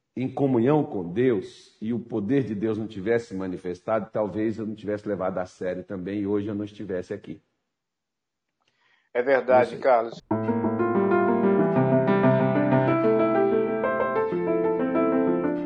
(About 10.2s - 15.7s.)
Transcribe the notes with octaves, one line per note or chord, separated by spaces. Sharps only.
A2
A#3
A2
F4
G3
F4
A#3
G3
E3
C3
C3
G3
C3
C3
D4
C3
E4
A3
E4
G4
A3
A3
C5
C5
A4
F3
E4
A4
C4
E4
C4
F3
D4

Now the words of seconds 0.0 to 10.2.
em comunhão com Deus e o poder de Deus não tivesse manifestado, talvez eu não tivesse levado a sério também e hoje eu não estivesse aqui. É verdade, Carlos.